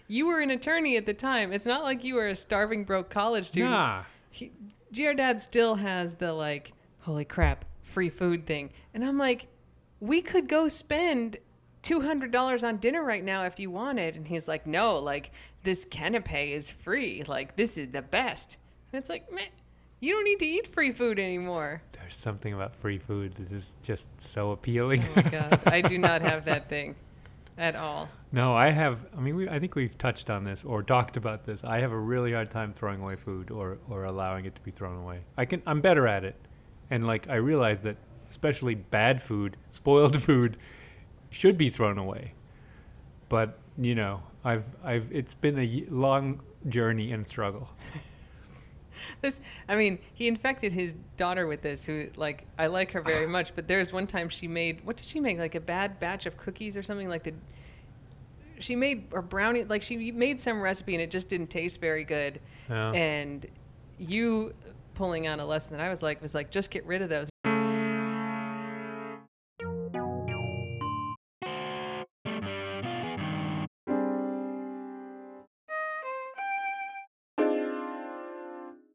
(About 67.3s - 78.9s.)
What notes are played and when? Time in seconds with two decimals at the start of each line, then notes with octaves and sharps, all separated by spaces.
67.44 C#3 A3
69.60 F2 F3 A#4
69.94 F#2 B2 D3 B3 F#4 D#5 G#5
70.28 A#2 D7 F7
70.81 A2 D4 C6
71.42 F#4 C5
72.26 G3 A3
72.42 G2 G3
72.83 B2 F4
73.03 B3 G#4
73.17 G2 D#3
73.87 G3 C4 D4 G#4
75.70 D#5
76.04 C5
76.36 G5
77.38 C4 D4 D#4 F4 G#4 D#5